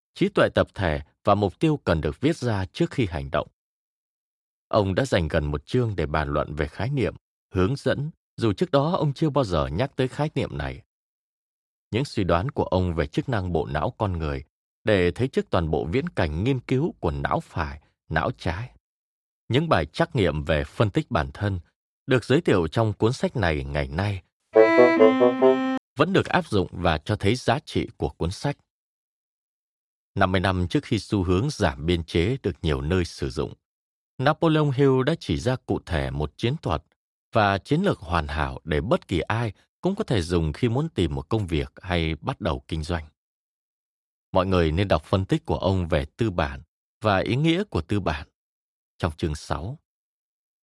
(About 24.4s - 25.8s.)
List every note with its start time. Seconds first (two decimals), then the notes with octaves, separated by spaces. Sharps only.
24.55 A2 E4
24.78 B2
24.99 A2 C4
25.20 B2
25.41 C3 C4